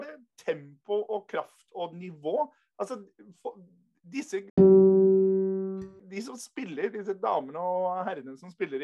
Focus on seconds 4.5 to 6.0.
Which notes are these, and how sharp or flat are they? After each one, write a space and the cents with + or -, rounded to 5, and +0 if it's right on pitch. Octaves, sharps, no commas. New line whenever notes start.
G3 -40